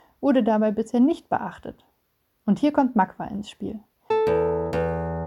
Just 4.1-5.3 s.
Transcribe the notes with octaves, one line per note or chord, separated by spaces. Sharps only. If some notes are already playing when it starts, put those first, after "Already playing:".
Already playing: A4
E2
E2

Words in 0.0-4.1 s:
wurde dabei bisher nicht beachtet. Und hier kommt Makwa ins Spiel.